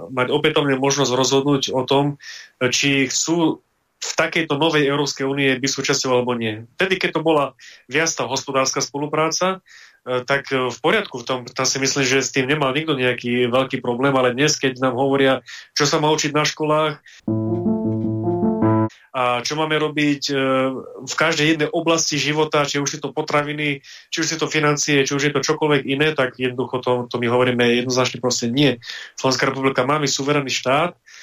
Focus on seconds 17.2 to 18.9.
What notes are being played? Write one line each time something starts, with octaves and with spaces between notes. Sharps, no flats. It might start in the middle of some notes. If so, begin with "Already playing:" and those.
A2
F3
A3
A2
A2
F3
A3
A2